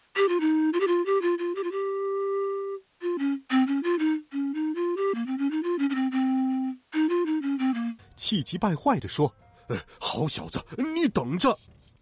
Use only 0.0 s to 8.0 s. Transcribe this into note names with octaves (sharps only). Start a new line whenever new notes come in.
G4
F4
D#4
F4
G4
F4
G4
F4
F4
G4
F4
G4
F4
C#4
C4
C#4
F4
D#4
C#4
D#4
F4
G4
A#3
C4
C#4
D#4
F4
C#4
C#4
C4
C4
D#4
F4
D#4
C#4
C4
A#3